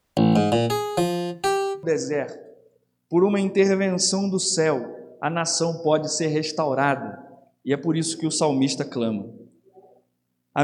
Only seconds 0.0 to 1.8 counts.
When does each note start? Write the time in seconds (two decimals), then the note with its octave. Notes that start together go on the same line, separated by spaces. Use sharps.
0.17 A1
0.36 G#2
0.52 A#2
0.70 G#4
0.98 F3
1.44 G4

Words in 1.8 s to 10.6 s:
deserto, por uma intervenção do céu, a nação pode ser restaurada e é por isso que o salmista clama. A